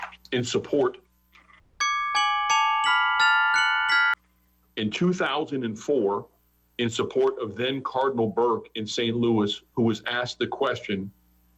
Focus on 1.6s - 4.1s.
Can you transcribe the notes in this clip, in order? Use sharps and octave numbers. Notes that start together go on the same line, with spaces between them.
D6 G#6 C#7
G#5 D6 G#6 C#7 F#7
A5 D6 G#6 C#7 F7
B5 F6 B6 F#7
A5 F6 A6 F7
F#6 C#7 F#7
F6 G#6 B6 F#7